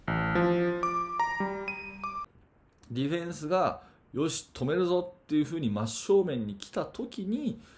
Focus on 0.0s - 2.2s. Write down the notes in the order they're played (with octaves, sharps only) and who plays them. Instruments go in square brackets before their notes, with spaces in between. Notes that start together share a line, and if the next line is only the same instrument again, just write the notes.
[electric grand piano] A1
F3
D6
A#5
G3
D#7
D6